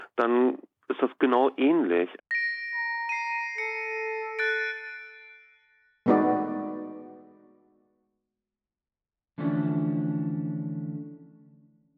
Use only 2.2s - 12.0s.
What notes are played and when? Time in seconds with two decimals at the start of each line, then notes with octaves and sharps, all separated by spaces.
2.31 A#6 D7
2.76 A#5
3.09 C7 D#7
3.58 A4 C#7
4.39 F#6 A6 D7
6.06 G#3 A3 B3 D#4 F#4 D5
9.38 D3 E3 F3 A3 C#4 D4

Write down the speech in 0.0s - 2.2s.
dann ist das genau ähnlich.